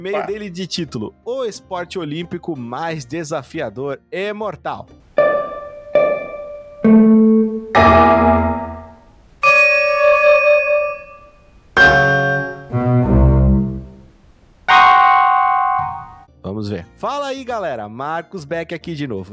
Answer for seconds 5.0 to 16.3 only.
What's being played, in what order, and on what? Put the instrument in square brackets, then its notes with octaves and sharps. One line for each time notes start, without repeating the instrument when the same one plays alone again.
[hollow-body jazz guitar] D5
D5
A3
[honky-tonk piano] E2 A#3 E5 G#5 D6 A#6
[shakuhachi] C#5 [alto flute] D5 [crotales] D6 D#7
[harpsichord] C#3 F#3 [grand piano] G6
[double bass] B2
C2 C3
[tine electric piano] F#5 G5 A#5 C6 C#6 D#6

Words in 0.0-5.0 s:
e-mail dele de título: O esporte olímpico mais desafiador e mortal.